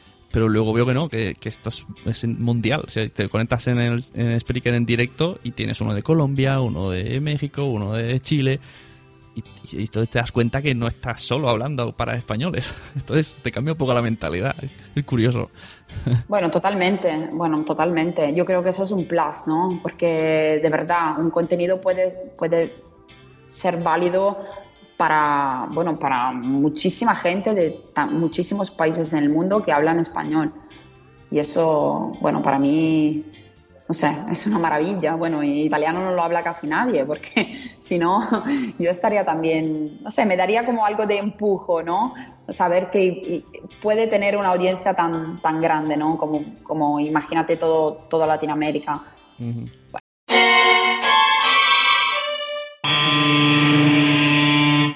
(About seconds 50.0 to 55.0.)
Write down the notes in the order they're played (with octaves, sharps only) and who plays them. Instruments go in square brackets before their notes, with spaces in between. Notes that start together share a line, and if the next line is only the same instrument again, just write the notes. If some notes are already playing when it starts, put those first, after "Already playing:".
[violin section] A#3 F#4 F#5 C6 C7 C#7
A5 C6 C#6 G#6
B5 C#6 D6 E6 G6
D5
[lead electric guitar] D3 D#3